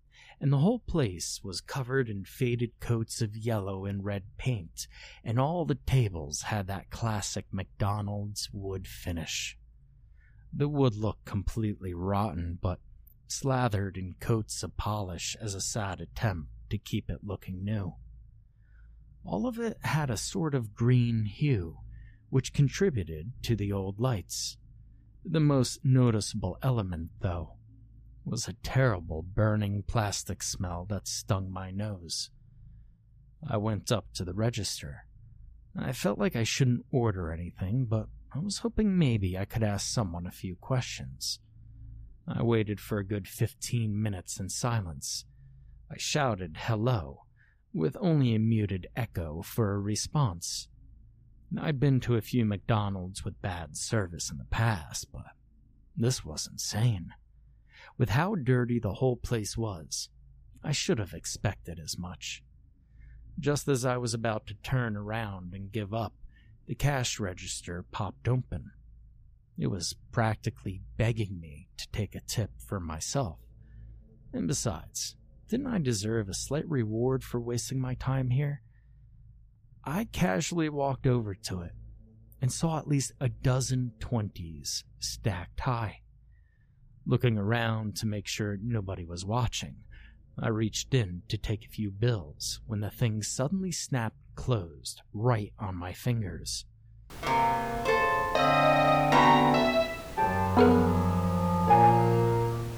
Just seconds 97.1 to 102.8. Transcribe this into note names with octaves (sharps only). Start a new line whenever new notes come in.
C3 E3 A#3
C#3 A4 C5
D3 C4 C#5 D#5 F5 E6
E3 A3 B3 C#4 F#4 B4 A#5
E5
F#2 G4 A5
F3 B3 G#4 A#4 B4 B5
A#2 A#3 C#5 G#5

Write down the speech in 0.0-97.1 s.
And the whole place was covered in faded coats of yellow and red paint, and all the tables had that classic McDonald's wood finish. The wood looked completely rotten, but slathered in coats of polish as a sad attempt to keep it looking new. All of it had a sort of green hue, which contributed to the old lights. The most noticeable element, though, was a terrible burning plastic smell that stung my nose. I went up to the register. I felt like I shouldn't order anything, but I was hoping maybe I could ask someone a few questions. I waited for a good fifteen minutes in silence. I shouted hello, with only a muted echo for a response. I'd been to a few McDonald's with bad service in the past, but this was insane. With how dirty the whole place was, I should have expected as much. Just as I was about to turn around and give up, the cash register popped open. It was practically begging me to take a tip for myself. And besides, didn't I deserve a slight reward for wasting my time here? I casually walked over to it and saw at least a dozen twenties stacked high. Looking around to make sure nobody was watching, I reached in to take a few bills when the thing suddenly snapped closed right on my fingers.